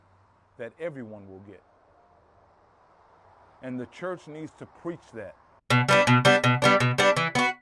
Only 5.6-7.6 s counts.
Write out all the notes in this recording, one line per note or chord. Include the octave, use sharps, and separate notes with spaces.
B2
G3 B3 D4
B2
G3 B3 D4
B2
G3 B3 D4
B2
G3 B3 D4
E3
B3 F#4